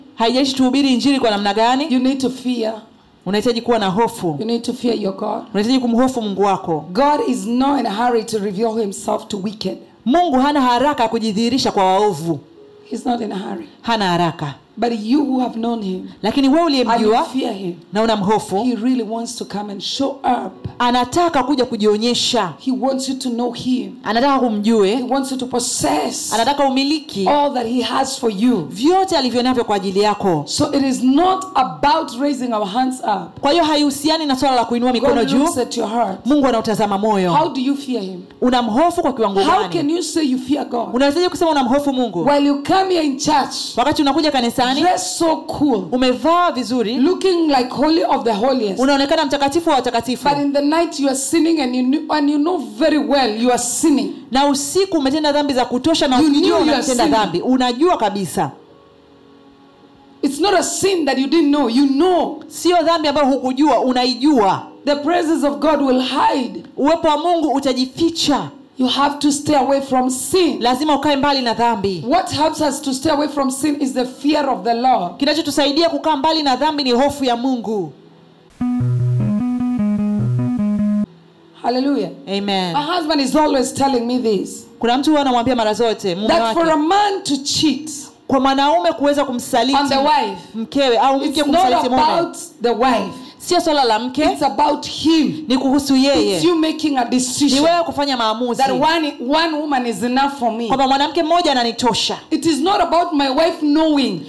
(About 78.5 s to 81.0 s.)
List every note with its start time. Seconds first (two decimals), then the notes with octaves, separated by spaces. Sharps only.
78.61 B3
78.80 B2
79.00 B2
79.20 G#3
79.40 B3
79.60 B3
79.79 G#3
79.99 G#3
80.19 B2
80.38 B3
80.59 G#3
80.79 G#3